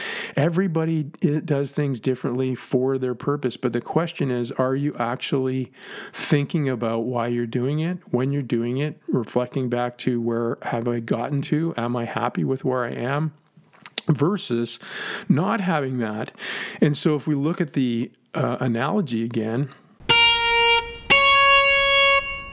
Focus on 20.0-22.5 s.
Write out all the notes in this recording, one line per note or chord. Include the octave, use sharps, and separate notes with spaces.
A#4
C#5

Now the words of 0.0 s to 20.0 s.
Everybody does things differently for their purpose, but the question is, are you you actually thinking about why you're doing it, when you're doing it, reflecting back to where have I gotten to? Am I happy with where I am? Versus not having that. And so if we look at the uh, analogy again